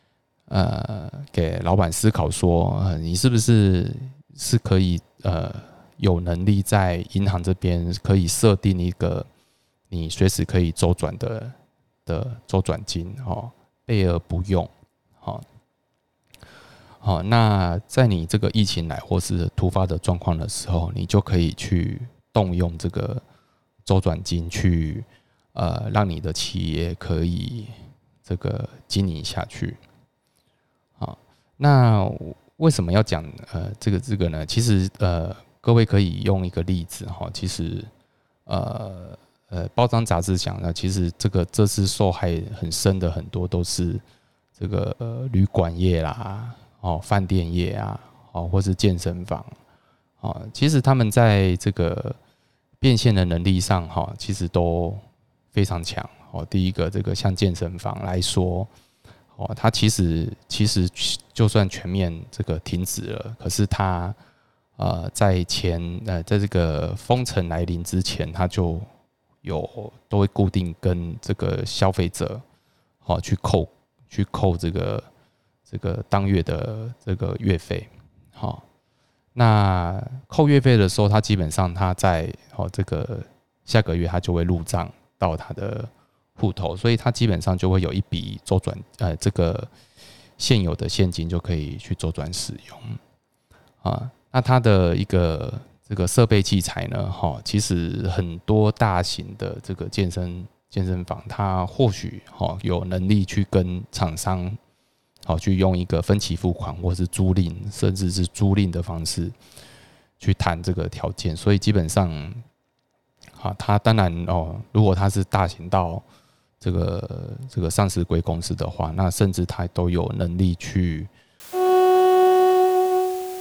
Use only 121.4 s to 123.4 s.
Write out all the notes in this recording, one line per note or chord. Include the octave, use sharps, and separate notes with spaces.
F#4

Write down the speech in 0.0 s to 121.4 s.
呃，给老板思考说，你是不是是可以，呃。有能力在银行这边可以设定一个你随时可以周转的的周转金哦，备而不用，好，好，那在你这个疫情来或是突发的状况的时候，你就可以去动用这个周转金去，呃，让你的企业可以这个经营下去。好，那为什么要讲呃这个这个呢？其实呃，各位可以用一个例子哈，其实呃呃，包装杂志讲呢，其实这个这次受害很深的很多都是这个呃旅馆业啦。哦，饭店业啊，哦，或是健身房，哦，其实他们在这个变现的能力上，哈，其实都非常强。哦，第一个，这个像健身房来说，哦，它其实其实就算全面这个停止了，可是它呃，在前呃，在这个封城来临之前，它就有都会固定跟这个消费者，哦，去扣去扣这个。这个当月的这个月费，好，那扣月费的时候，他基本上他在哦这个下个月他就会入账到他的户头，所以他基本上就会有一笔周转，呃，这个现有的现金就可以去周转使用，啊，那他的一个这个设备器材呢，哈，其实很多大型的这个健身健身房，他或许哈有能力去跟厂商。好，去用一个分期付款，或是租赁，甚至是租赁的方式去谈这个条件。所以基本上，啊，他当然哦，如果他是大型到这个这个上市贵公司的话，那甚至他都有能力去